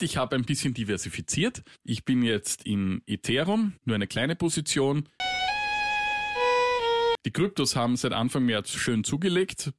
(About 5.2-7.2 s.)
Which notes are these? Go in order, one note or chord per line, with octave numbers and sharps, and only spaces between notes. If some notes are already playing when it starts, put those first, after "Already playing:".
Already playing: F#5
G#5
B4
A#4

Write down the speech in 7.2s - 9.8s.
Die Kryptos haben seit Anfang März schön zugelegt.